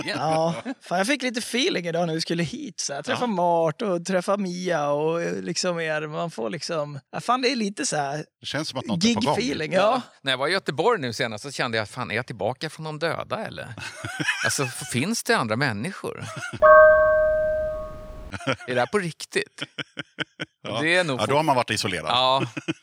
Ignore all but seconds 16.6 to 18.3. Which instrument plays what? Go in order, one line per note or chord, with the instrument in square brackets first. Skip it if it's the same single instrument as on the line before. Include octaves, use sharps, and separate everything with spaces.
[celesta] D#5 C#6 D#6 G6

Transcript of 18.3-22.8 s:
är det här på riktigt? Ja. Det är nog Ja, då har man varit isolerad. Ja.